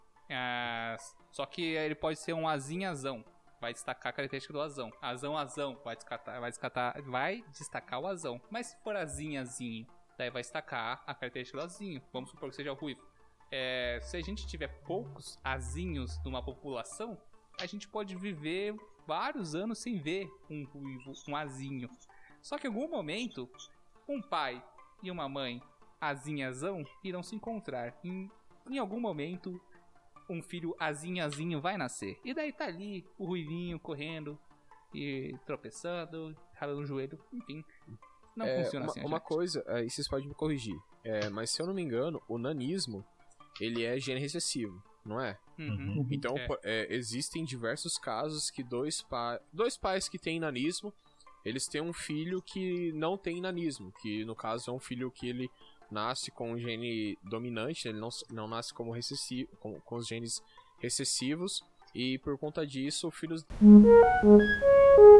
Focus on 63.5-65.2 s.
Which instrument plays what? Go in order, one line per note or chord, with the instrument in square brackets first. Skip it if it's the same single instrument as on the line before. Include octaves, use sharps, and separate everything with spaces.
[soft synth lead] G#3
A#4
F#5
G#3
G#6
C#5
G#4